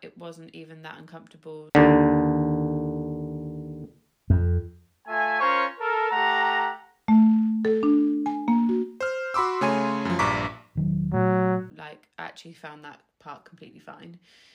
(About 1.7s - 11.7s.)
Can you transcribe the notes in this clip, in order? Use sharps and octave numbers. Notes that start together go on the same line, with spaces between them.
D#2 D3
F2
A3 F4 E5 G#5
C#4 F4 A#4 C5 C#5
A4 A#4
A3 G4 F#5 A#5
A3
A4
D4
G#5
A#3
F#4
C5 F6
F#4 B5 C6 D6 E6
C#3 A3 C#5 G#5 C6 D#7
F#2 F3
A#1 G2 A#5 C#6 D6 B6
E1 D#3 F#3
A#2 F#3 A3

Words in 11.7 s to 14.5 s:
Like I actually found that part completely fine.